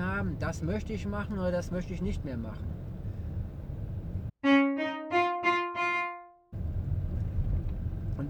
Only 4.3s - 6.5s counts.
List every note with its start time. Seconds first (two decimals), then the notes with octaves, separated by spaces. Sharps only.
4.44 C#4
4.77 D#4
5.11 F4
5.43 F4
5.76 F4